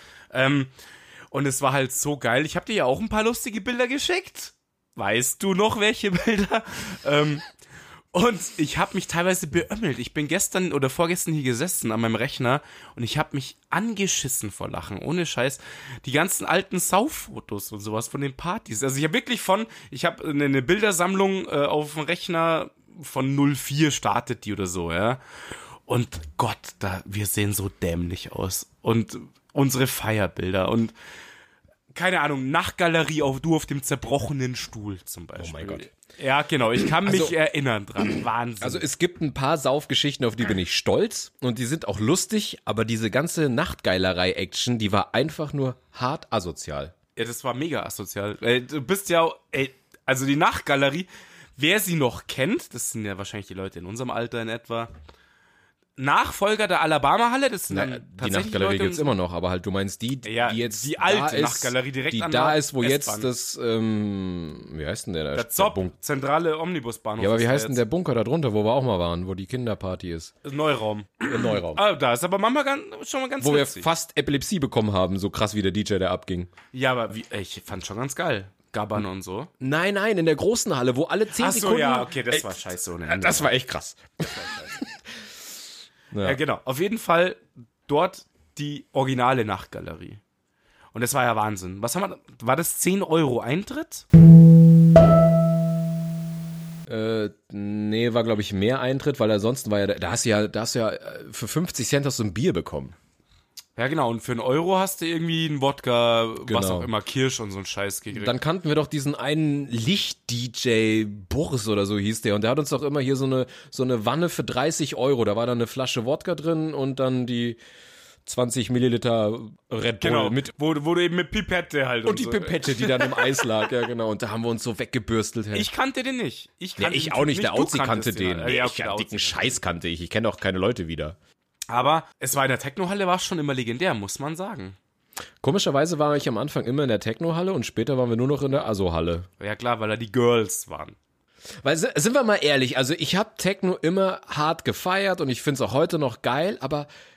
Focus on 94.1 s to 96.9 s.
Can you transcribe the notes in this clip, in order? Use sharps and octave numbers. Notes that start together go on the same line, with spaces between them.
E3
E5